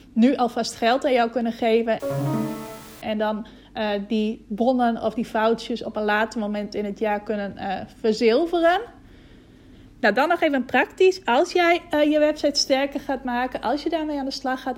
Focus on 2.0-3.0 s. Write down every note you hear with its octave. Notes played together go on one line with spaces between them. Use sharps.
C#4
C#3
D3
D#4
A3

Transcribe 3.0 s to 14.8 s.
En dan uh, die bonnen of die foutjes op een later moment in het jaar kunnen uh, verzilveren. Nou, dan nog even praktisch. Als jij uh, je website sterker gaat maken, als je daarmee aan de slag gaat,